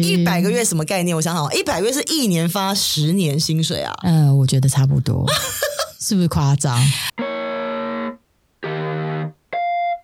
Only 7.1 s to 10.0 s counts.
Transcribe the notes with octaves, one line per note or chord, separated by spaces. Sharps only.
A#3 C#5
D#3 G4
F5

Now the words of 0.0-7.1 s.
一百个月什么概念？我想想，一百个月是一年发十年薪水啊？嗯，我觉得差不多，是不是夸张？